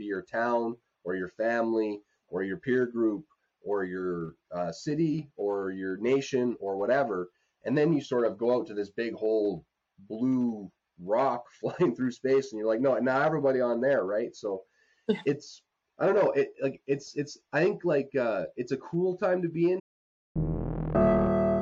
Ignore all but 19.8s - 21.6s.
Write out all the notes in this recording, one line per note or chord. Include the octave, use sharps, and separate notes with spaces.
E1 D#3
D#1 E5